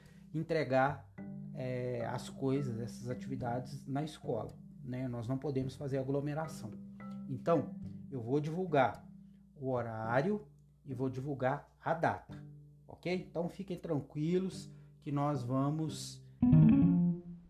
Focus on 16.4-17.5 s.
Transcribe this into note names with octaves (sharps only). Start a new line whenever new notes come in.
B3
D#3
A3
C#4
F3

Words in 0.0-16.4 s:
entregar é, as coisas, essas atividades na escola, né? Nós não podemos fazer aglomeração. Então, eu vou divulgar o horário e vou divulgar a data, ok? Então, fiquem tranquilos que nós vamos,